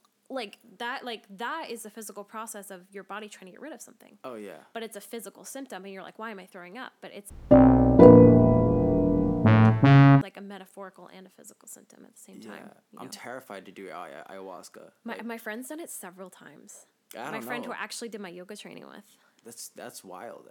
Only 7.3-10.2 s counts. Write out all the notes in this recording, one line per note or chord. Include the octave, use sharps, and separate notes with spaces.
B1 C4 D5
E1 A#1 A#3 B4
A2
C#3